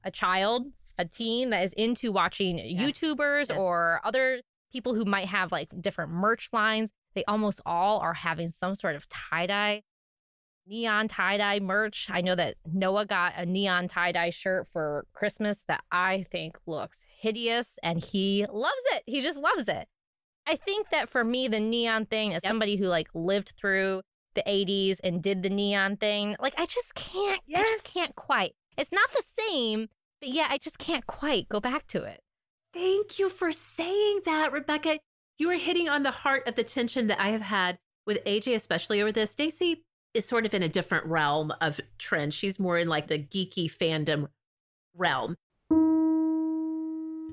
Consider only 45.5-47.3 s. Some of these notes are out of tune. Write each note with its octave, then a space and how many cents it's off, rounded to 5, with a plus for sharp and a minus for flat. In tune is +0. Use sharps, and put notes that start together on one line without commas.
D#4 +40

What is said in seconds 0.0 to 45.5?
a child, a teen that is into watching YouTubers yes. or other people who might have like different merch lines, they almost all are having some sort of tie dye, neon tie dye merch. I know that Noah got a neon tie dye shirt for Christmas that I think looks hideous and he loves it. He just loves it. I think that for me, the neon thing, as somebody who like lived through the 80s and did the neon thing, like I just can't, I just can't quite. It's not the same, but yeah, I just can't quite go back to it. Thank you for saying that, Rebecca. You are hitting on the heart of the tension that I have had with AJ, especially over this. Stacy is sort of in a different realm of trend. She's more in like the geeky fandom realm.